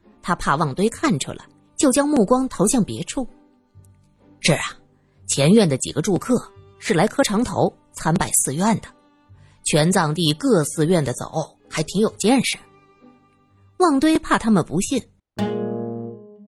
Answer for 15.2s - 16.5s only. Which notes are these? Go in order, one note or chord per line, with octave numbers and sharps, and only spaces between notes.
A#2 G#3